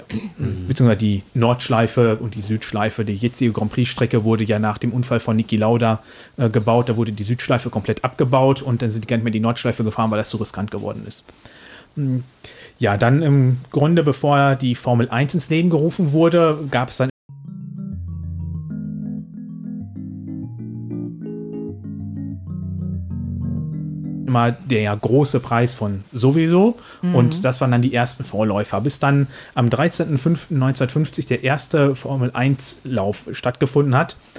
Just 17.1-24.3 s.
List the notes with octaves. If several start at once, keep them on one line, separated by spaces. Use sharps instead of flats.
C#3
E3 G3
C#3
E3 G3
F2
C#3 E3
F2
C#3 E3
D#3
G#3 B3
D#3
G#3 B3
E3
G#3 B3
E3
G#3 B3
G2
D#3 G3 C4 D#4
G2
D#3 G3 C4 D#4
A#2
F3 A3 D4 F4
A#2
F3 A3 D4 F4
E3
A3 C#4 E4 G#4
E3
A3 C#4 E4 G#4
G2
D#3 G#3 C#4
G2
D#3 G#3 C#4
F#2
D#3 F#3
F#2
D#3 F#3
F2
C3 D#3 F#3 A#3
F2
C3 D#3 F#3 A#3
D#3
G3 B3 D4
D#3
G3 B3 D4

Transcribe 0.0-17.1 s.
Beziehungsweise die Nordschleife und die Südschleife, die jetzige Grand Prix-Strecke wurde ja nach dem Unfall von Niki Lauda äh, gebaut. Da wurde die Südschleife komplett abgebaut und dann sind die gar nicht mehr die Nordschleife gefahren, weil das zu riskant geworden ist. Hm. Ja, dann im Grunde, bevor die Formel 1 ins Leben gerufen wurde, gab es dann